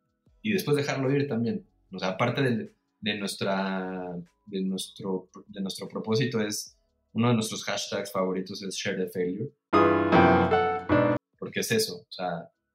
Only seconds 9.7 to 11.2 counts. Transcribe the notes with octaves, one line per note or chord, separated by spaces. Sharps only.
G2 E3 F4 G#4 D#6
F#2 C3 E3 F3 B3 G5
A4 F#5
G#2 B2 D4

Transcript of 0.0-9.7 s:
y después dejarlo ir también. O sea, aparte de, de, nuestra, de, nuestro, de nuestro propósito es, uno de nuestros hashtags favoritos es share the failure,